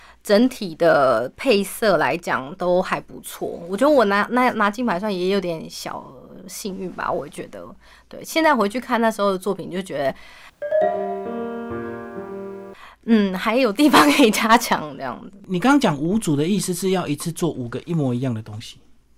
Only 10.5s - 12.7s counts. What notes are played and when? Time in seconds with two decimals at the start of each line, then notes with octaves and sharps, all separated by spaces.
10.62 D5
10.71 D#5
10.81 G3 F5
11.25 A#3
11.70 A#2
12.16 G3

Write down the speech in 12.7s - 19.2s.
嗯，还有地方可以加强这样子。你刚刚讲五组的意思是要一次做五个一模一样的东西？